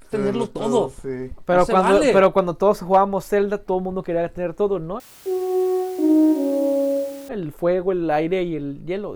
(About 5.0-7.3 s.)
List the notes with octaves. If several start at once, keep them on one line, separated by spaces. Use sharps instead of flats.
F#4
D#4
C#4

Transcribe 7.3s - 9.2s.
El fuego, el aire y el hielo.